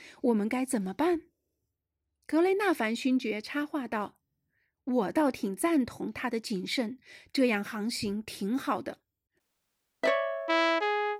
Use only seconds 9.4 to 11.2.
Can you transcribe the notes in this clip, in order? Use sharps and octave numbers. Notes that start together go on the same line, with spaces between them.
C#5 D5 E5
E4
G#4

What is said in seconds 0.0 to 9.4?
我们该怎么办？”格雷纳凡勋爵插话道。我倒挺赞同他的谨慎，这样航行挺好的。